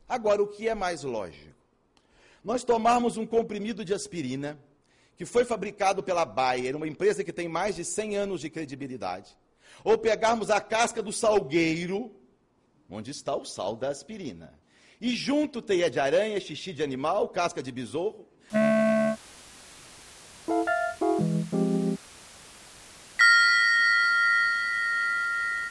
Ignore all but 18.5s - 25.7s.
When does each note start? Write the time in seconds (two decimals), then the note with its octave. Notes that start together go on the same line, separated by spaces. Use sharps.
18.54 A3
20.48 E4 A4 F5
20.67 E5 F5 F6 A6
21.01 E4 F#4 G#4 F5
21.19 E3 G#3
21.52 F3 G#3 C4 G4
23.19 F6 A#6 B6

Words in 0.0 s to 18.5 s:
Agora, o que é mais lógico? Nós tomarmos um comprimido de aspirina, que foi fabricado pela Bayer, uma empresa que tem mais de 100 anos de credibilidade ou pegarmos a casca do salgueiro, onde está o sal da aspirina, e junto teia de aranha, xixi de animal, casca de besouro,